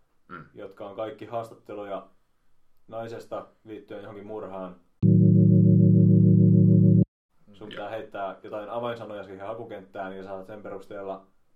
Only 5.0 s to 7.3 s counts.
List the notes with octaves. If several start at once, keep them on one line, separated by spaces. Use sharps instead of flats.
A2 D#3 F#3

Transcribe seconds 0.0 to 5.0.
Mm. jotka on kaikki haastatteluja naisesta liittyen johonkin murhaan.